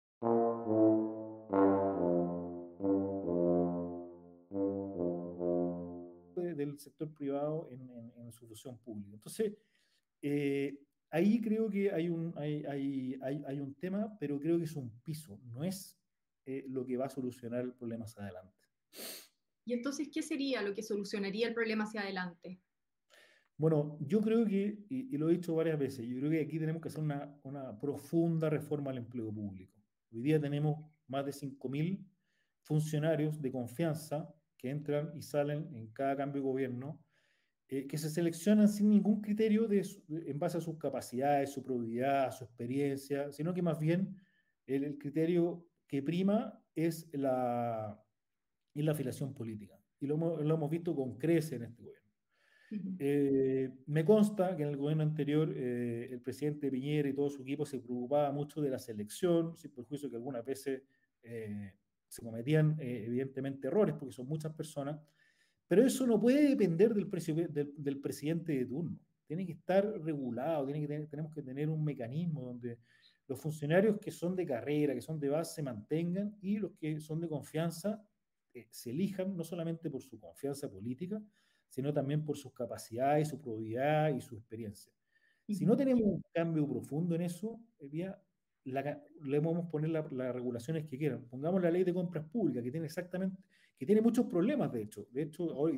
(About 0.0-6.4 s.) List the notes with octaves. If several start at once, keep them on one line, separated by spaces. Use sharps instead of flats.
A#2
A2
G2
F2
G2
F2
G2
F2
F2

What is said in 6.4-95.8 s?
del sector privado en, en, su función pública. Entonces, ahí creo que hay un, hay, hay, hay, un tema, pero creo que es un piso, no es eh, lo que va a solucionar el problema hacia adelante. ¿Y entonces qué sería lo que solucionaría el problema hacia adelante? Bueno, yo creo que, y, lo he dicho varias veces, yo creo que aquí tenemos que hacer una, una profunda reforma al empleo público. Hoy día tenemos más de 5.000 funcionarios de confianza que entran y salen en cada cambio de gobierno eh, que se seleccionan sin ningún criterio de, en base a sus capacidades, su probidad, su experiencia, sino que más bien el, criterio que prima es la, la afiliación política. Y lo, lo, hemos visto con crece en este gobierno. Eh, me consta que en el gobierno anterior eh, el presidente Piñera y todo su equipo se preocupaba mucho de la selección, sin perjuicio que algunas veces se cometían evidentemente errores, porque son muchas personas, pero eso no puede depender del, del, presidente de turno. Tiene que estar regulado, tiene que tenemos que tener un mecanismo donde los funcionarios que son de carrera, que son de base, se mantengan y los que son de confianza eh, se elijan no solamente por su confianza política, sino también por sus capacidades, su probidad y su experiencia. Si no tenemos un cambio profundo en eso, eh, le podemos poner las regulaciones que quieran. Pongamos la ley de compras públicas, que tiene exactamente, que tiene muchos problemas, de hecho. De hecho, hoy